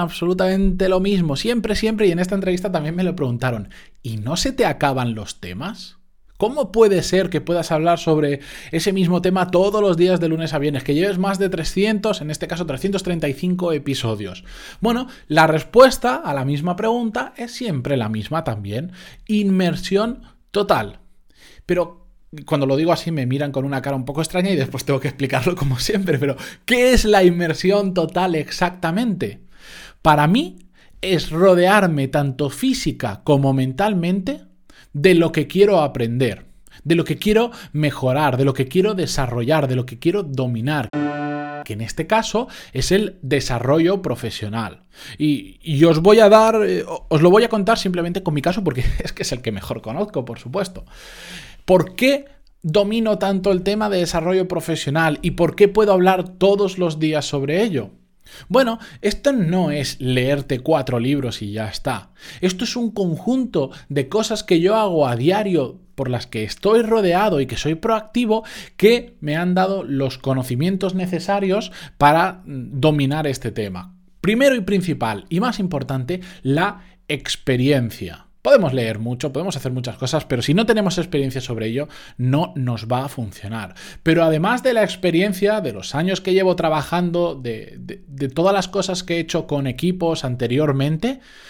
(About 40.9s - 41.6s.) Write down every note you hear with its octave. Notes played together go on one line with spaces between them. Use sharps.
D3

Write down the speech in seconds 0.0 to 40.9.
absolutamente lo mismo, siempre, siempre, y en esta entrevista también me lo preguntaron, ¿y no se te acaban los temas? ¿Cómo puede ser que puedas hablar sobre ese mismo tema todos los días de lunes a viernes, que lleves más de 300, en este caso 335 episodios? Bueno, la respuesta a la misma pregunta es siempre la misma también, inmersión total. Pero cuando lo digo así me miran con una cara un poco extraña y después tengo que explicarlo como siempre. Pero, ¿qué es la inmersión total exactamente? Para mí es rodearme tanto física como mentalmente de lo que quiero aprender, de lo que quiero mejorar, de lo que quiero desarrollar, de lo que quiero dominar,